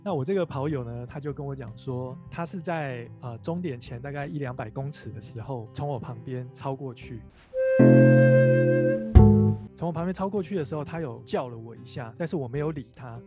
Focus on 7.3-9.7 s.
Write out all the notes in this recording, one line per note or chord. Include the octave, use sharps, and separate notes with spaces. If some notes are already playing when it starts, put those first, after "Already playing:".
C5
C3 A3 D#4 F4
G#2 D#3 F#4 A4